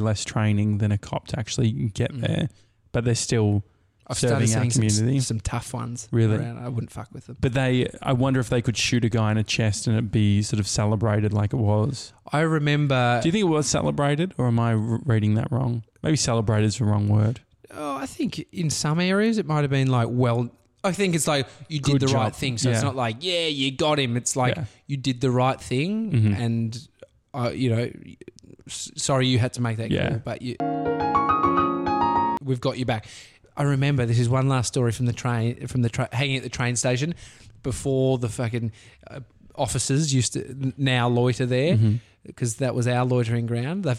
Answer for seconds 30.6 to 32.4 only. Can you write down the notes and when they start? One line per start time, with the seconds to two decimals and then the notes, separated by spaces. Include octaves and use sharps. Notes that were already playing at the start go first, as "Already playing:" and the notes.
Already playing: D#3 C#4 F5
30.85 A#4
31.00 G#5
31.15 C#6
31.29 D#6
31.43 F3 C#4 C#6
31.57 D#6
31.86 G#5
32.01 A#5
32.16 A#5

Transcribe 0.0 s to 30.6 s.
less training than a cop to actually get Mm. there, but they're still I've serving our seeing some, community. some tough ones. Really? around. I wouldn't fuck with them. But they, I wonder if they could shoot a guy in a chest and it be sort of celebrated like it was. I remember. Do you think it was celebrated, or am I reading that wrong? Maybe celebrated is the wrong word. oh, I think in some areas it might have been like well. I think it's like you did Good the job. right thing. So it's not like yeah, you got him. It's like Yeah. you did the right thing, Mhm. and uh, you know, sorry you had to make that Yeah. call, but you,